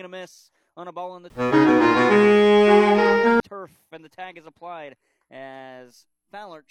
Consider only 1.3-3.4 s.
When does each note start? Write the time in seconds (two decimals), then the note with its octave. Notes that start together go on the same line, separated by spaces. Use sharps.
1.38 B2
1.52 C#3 D#4
1.66 B2
1.80 A#2 F4
1.96 B2
2.10 G#3
2.67 F#4
2.96 A#4
3.24 A#3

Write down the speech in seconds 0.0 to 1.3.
and a miss on a ball on the